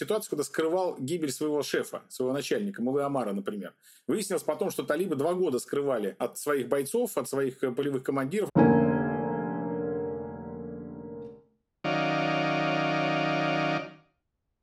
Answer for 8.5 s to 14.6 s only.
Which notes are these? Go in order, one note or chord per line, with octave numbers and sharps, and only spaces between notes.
F1 D3 A#3 C#4 G#5
D#3 F#3 C#4 D#4 D5 F5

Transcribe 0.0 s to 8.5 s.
ситуацию, когда скрывал гибель своего шефа, своего начальника, Мулы Амара, например. Выяснилось потом, что талибы два года скрывали от своих бойцов, от своих э, полевых командиров,